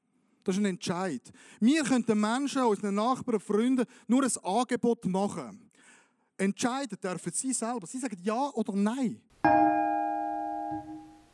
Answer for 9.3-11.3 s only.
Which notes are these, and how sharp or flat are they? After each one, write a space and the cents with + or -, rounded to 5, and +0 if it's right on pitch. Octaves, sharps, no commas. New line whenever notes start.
D#4 +0 F5 +0 G#5 -35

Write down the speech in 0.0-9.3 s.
Das ist ein Entscheid. Wir können den Menschen, unseren Nachbarn, Freunden, nur ein Angebot machen. Entscheiden dürfen sie selber. Sie sagen ja oder nein.